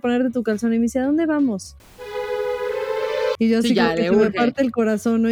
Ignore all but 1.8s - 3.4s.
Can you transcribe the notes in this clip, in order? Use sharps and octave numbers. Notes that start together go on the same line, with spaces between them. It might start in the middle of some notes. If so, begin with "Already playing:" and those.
G#4 B4
G#4 B4
A4 C5
B4 D5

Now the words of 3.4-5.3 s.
Y yo así, ya, que me parte el corazón, ¿no?